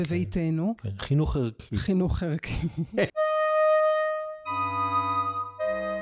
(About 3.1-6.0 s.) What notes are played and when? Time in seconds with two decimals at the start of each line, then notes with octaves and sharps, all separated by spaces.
3.17 D#5
4.45 G2 C#4 B5 D#6
5.59 C2 C5 D#5